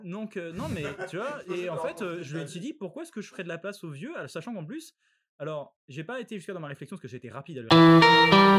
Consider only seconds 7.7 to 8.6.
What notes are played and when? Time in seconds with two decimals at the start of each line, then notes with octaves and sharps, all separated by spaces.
7.71 E3
8.02 A#4
8.32 G3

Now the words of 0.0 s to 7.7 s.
Donc, euh, non, mais tu vois, et en fait, euh, je lui ai dit pourquoi est-ce que je ferais de la place aux vieux, sachant qu'en plus, alors, j'ai pas été jusqu'à dans ma réflexion parce que j'ai été rapide à lui